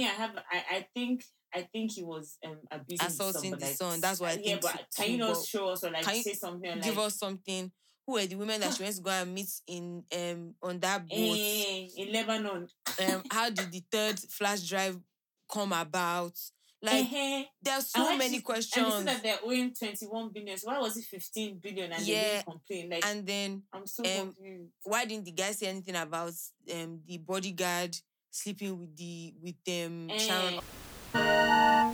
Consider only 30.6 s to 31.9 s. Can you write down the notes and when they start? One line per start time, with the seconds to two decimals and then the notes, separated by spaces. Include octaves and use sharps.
31.14 D#3 G#3 A#3 A#5 F#6
31.49 A5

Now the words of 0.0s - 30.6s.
Me, I have. I, I think. I think he was um, abusing Assaulting the son. son, that's what I yeah, think but can you not show us or like say something? Like, Give us something. Who were the women that she went to go and meet in um on that boat? eh, in Lebanon. um, how did the third flash drive come about? Like Eh-heh. there are so many And questions. said that they're owing 21 billion. So why was it 15 billion and they didn't complain? Like, And then I'm so um, confused. why didn't the guy say anything about um the bodyguard sleeping with the with them Sharon Eh.